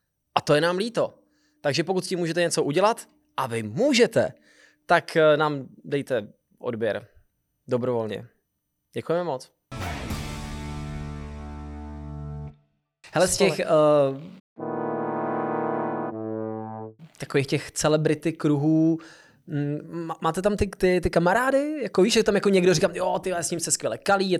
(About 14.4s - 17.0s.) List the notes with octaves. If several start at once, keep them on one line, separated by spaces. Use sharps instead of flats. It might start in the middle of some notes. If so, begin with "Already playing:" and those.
A#2 D#3 A3 B3 E4
A2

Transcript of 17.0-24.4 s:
takových těch celebrity kruhů, máte tam ty, ty, ty kamarády? Jako víš, že tam jako někdo říká, jo, ty s ním se skvěle kalí, je